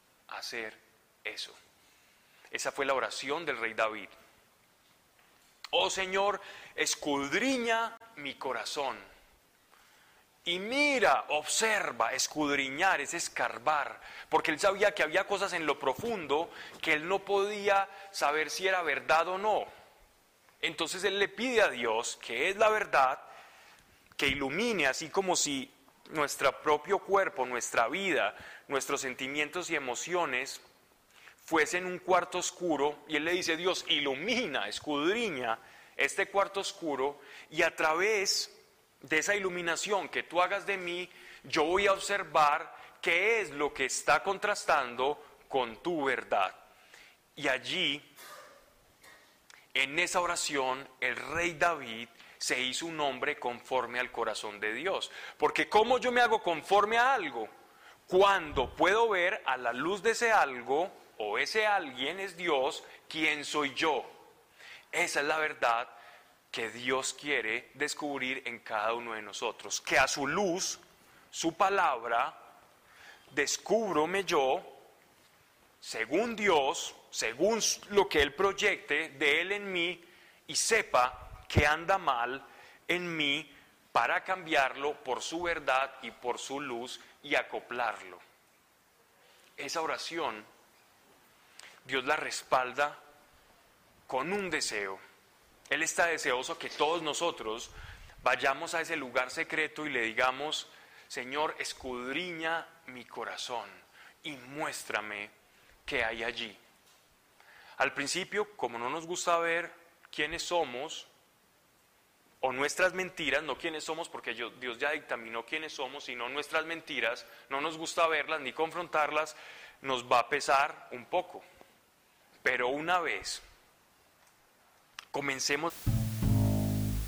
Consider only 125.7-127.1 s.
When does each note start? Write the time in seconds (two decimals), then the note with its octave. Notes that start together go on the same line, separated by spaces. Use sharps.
125.86 A2 A3
126.22 G#1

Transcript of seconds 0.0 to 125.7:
hacer eso. Esa fue la oración del rey David. Oh Señor, escudriña mi corazón. Y mira, observa, escudriñar es escarbar, porque él sabía que había cosas en lo profundo que él no podía saber si era verdad o no. Entonces él le pide a Dios, que es la verdad, que ilumine, así como si nuestro propio cuerpo, nuestra vida, nuestros sentimientos y emociones fuese en un cuarto oscuro y él le dice, Dios, ilumina, escudriña este cuarto oscuro y a través de esa iluminación que tú hagas de mí, yo voy a observar qué es lo que está contrastando con tu verdad. Y allí, en esa oración, el rey David se hizo un hombre conforme al corazón de Dios. Porque ¿cómo yo me hago conforme a algo? Cuando puedo ver a la luz de ese algo o ese alguien es Dios, ¿quién soy yo? Esa es la verdad que Dios quiere descubrir en cada uno de nosotros, que a su luz, su palabra, descúbrome yo, según Dios, según lo que Él proyecte de Él en mí, y sepa que anda mal en mí para cambiarlo por su verdad y por su luz y acoplarlo. Esa oración Dios la respalda con un deseo. Él está deseoso que todos nosotros vayamos a ese lugar secreto y le digamos, Señor, escudriña mi corazón y muéstrame qué hay allí. Al principio, como no nos gusta ver quiénes somos, o nuestras mentiras, no quiénes somos, porque Dios ya dictaminó quiénes somos, sino nuestras mentiras, no nos gusta verlas ni confrontarlas, nos va a pesar un poco. Pero una vez comencemos